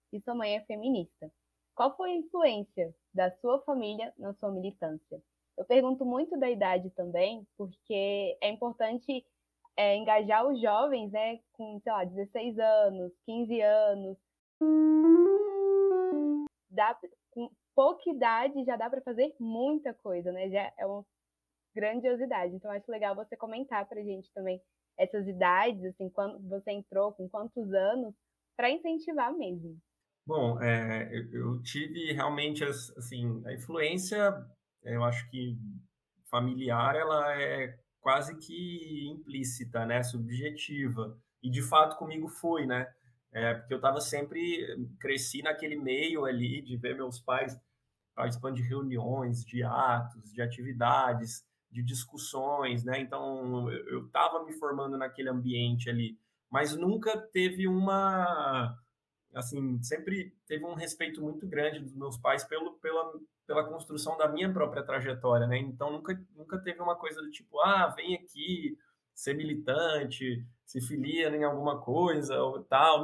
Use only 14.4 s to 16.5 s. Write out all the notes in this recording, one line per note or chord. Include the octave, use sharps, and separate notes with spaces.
D#4
E4
F4
G4
G#4
G4
F#4
D4